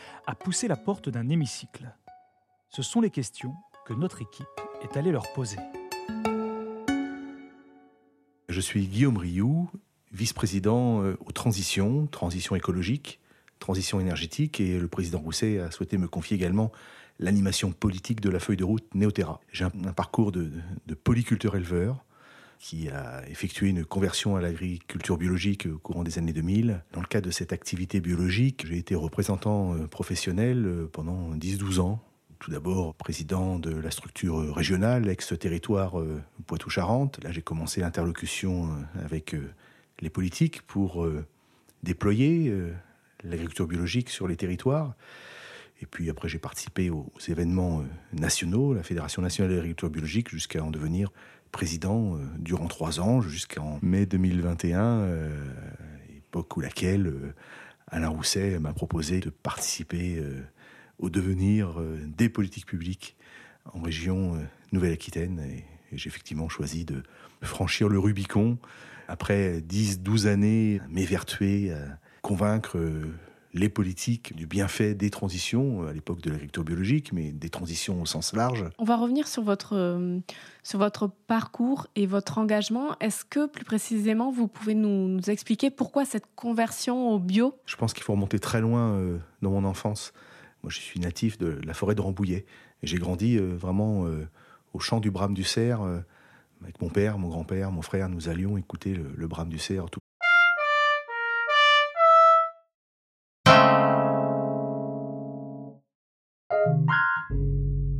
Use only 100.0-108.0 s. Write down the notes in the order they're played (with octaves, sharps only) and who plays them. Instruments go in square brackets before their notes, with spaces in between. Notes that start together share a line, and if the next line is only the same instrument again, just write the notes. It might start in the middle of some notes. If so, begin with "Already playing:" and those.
[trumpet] F5
D5
A#4
D5
E5
[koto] C#3 G#3 A3 C4 C#4 G5
[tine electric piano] G#4 D#5 F5
C3 D#3
A#5 C6 F6 F#6 G#6
G1 C#3